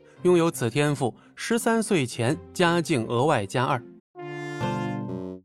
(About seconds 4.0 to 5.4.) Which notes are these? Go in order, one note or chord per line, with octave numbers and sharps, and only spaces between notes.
D3 F4
G1 B2 G3 D4 C5
F#2